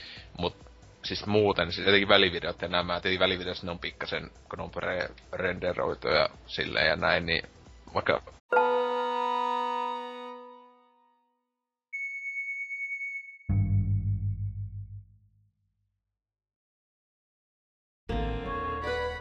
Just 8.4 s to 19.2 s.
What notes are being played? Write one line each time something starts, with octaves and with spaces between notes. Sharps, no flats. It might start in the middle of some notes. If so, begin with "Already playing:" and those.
B3 B4 A5 A#5
C#7
G#1 G2
A1 D3 D#3 A#3 C4
D#1 C#5
B4 D5 F#5 B5